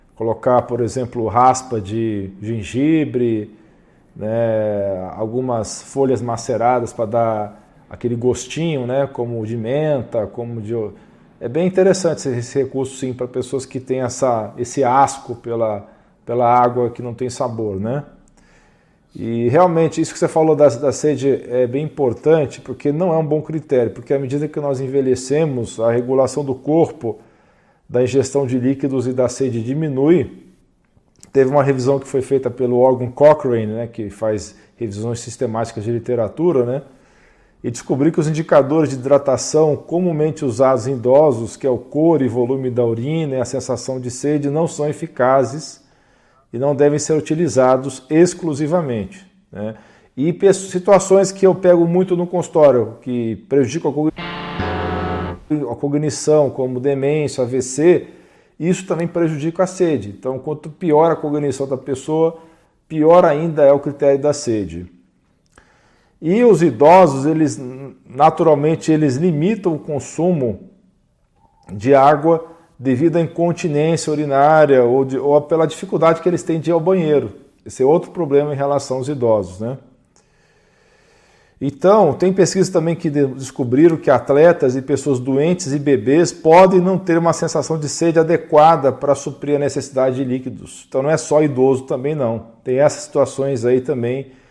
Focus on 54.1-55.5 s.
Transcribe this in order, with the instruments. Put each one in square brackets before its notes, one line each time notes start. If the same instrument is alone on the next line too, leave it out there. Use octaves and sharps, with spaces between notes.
[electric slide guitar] D3 F3
[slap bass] F2 [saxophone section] G#2 F#3